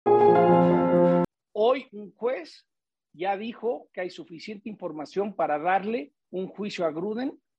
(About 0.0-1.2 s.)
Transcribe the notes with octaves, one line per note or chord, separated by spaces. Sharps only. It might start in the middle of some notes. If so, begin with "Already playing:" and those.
A#2 G#4 G#5
G#4 G#5
F3
F4 F5
F2
F2
F3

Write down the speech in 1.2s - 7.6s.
Hoy un juez ya dijo que hay suficiente información para darle un juicio a Gruden